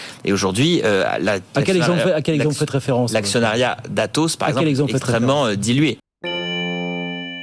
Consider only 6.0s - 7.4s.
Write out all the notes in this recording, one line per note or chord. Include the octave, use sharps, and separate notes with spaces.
F2 F3 A6 D7 F#7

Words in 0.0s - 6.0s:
Et aujourd'hui, euh, la, à quel exemple, à quel exemple faites référence L'actionnariat d'Atos, par exemple, est extrêmement dilué.